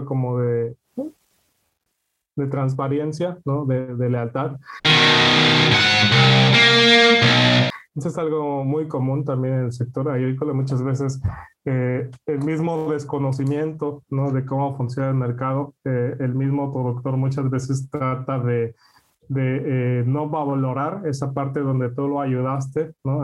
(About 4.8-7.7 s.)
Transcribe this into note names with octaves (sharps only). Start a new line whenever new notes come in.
B2 D#3
G#2 F#5
C2
A#3
B1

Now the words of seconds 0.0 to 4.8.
Como de, de transparencia, ¿no? de, de lealtad.